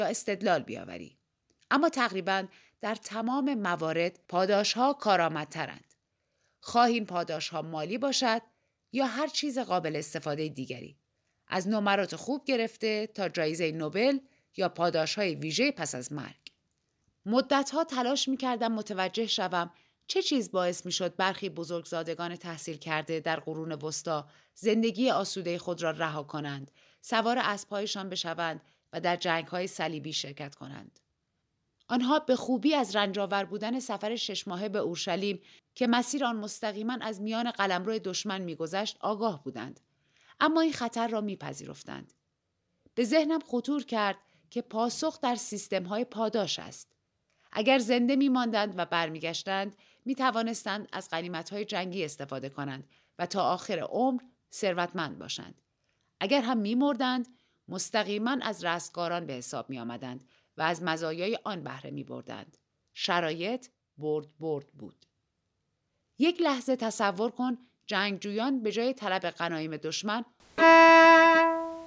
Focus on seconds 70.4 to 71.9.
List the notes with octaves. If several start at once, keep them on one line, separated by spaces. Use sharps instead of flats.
E4